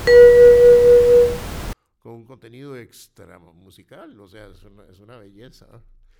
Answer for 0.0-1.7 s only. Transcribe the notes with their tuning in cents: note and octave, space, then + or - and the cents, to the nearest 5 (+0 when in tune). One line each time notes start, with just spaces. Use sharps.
B4 -35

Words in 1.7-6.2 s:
con un contenido extra musical, o sea, es una, belleza.